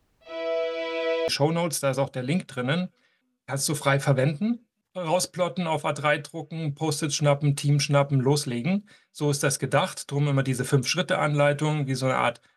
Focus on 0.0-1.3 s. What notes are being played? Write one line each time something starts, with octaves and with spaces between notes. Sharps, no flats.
E4 B4 E5